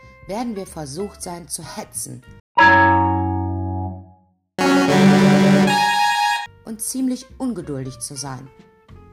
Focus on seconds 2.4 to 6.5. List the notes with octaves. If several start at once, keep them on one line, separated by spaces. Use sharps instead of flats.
F#2 E4 C#5 A#5
F#3 C#4
D3 F#3 G3
G#5 A#5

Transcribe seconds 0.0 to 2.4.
werden wir versucht sein zu hetzen